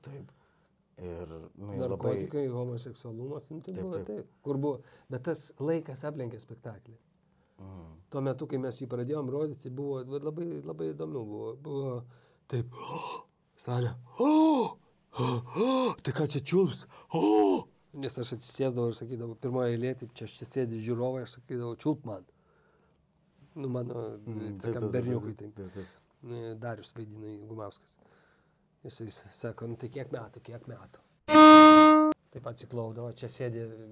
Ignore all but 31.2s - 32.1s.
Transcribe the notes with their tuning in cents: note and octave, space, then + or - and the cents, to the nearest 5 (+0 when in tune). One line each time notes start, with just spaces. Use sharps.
D#4 -15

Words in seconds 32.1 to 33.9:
Taip atsiklaudavo, čia sėdė